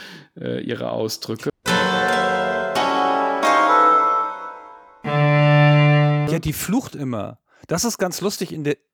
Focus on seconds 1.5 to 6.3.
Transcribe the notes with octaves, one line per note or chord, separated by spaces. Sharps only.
D#2 F#3 A4 B4 C5
E5 F5
G3 C#4 E4 F#4 A4 D#5
D#4 C5 F5 C6 C#6
A4 B4
D3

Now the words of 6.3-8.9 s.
Ja, die flucht immer. Das ist ganz lustig in der,